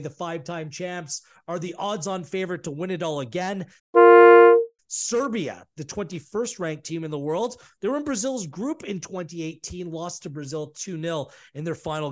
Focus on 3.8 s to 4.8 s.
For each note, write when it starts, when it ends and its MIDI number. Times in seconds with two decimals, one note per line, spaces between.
3.96 4.52 65
3.96 4.60 70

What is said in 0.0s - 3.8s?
The five time champs are the odds on favorite to win it all again.